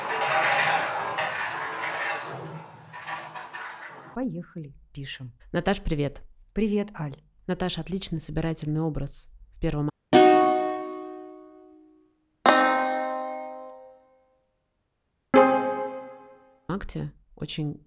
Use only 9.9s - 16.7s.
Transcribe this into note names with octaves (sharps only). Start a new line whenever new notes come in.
D#4 F#4 C#6
C4 D#4
C4 G#4 C5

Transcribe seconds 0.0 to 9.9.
Поехали, пишем. Наташ, привет. Привет, Аль. Наташа, отличный собирательный образ. В первом